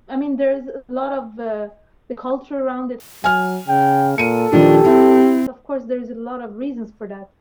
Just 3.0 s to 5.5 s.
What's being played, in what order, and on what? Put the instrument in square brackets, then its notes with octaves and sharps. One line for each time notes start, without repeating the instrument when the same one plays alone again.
[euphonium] F#3 [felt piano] G#5 F6
[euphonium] C#3 [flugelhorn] G5
[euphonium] A#2 [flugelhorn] A4 [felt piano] C#7 D#7
[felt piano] A#2 D#3 F3 [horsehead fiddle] D4 [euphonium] G4
[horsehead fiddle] C4 [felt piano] E4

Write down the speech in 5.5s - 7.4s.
Of course, there's a lot of reasons for that.